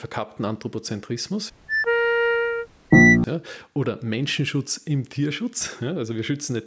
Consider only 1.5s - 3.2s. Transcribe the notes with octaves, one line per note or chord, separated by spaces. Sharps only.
A6
A#4
A#1 B6